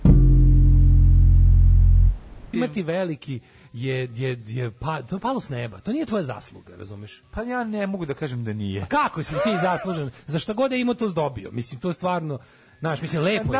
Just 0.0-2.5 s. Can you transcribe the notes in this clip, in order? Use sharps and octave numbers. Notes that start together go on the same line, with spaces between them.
F1 D4